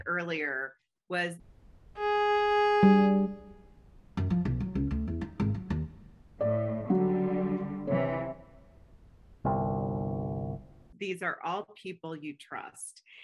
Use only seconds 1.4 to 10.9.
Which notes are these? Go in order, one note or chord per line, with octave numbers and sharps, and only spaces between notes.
G#4
G3
F#2
F3
B1
F#3
C#2
D2
E2
D#4
G#1
F#3
D#2
A2 D5
D3 F#3 G3
C3 E3 C#5
G1 C2